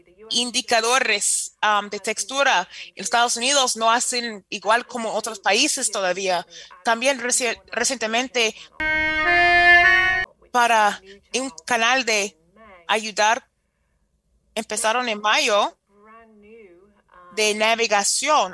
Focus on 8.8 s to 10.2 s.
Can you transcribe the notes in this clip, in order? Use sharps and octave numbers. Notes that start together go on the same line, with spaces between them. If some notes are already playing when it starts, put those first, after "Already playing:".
Already playing: D#4
F4
F#4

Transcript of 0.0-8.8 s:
indicadores um, de textura en Estados Unidos no hacen igual como otros países todavía. También reci- recientemente